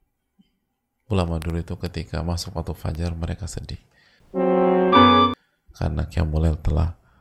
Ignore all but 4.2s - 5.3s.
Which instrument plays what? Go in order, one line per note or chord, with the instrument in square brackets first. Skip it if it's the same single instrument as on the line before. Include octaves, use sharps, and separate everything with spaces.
[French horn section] E2 F3 C4 [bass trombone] F#3
[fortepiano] F#2 B3 [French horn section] C#4 G#4 [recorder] D6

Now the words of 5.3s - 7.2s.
Karena Qiyamul telah